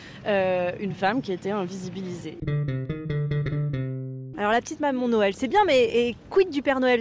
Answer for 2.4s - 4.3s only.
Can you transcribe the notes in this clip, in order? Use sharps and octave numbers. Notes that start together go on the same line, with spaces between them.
D#3
D3
C3
D#3
D3
D3
C3
D3
C3